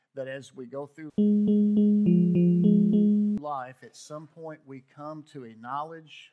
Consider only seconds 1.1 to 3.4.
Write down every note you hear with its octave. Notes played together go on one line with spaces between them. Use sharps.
G#3
G#3
G#3
F3
F3
G#3
G#3